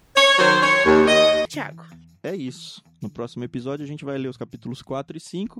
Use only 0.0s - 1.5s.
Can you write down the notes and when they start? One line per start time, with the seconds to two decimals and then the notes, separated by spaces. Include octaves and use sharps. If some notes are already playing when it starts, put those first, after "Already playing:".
0.15 C#5
0.38 D#3 F#3 C5
0.62 C#5
0.85 D#2
1.08 D#5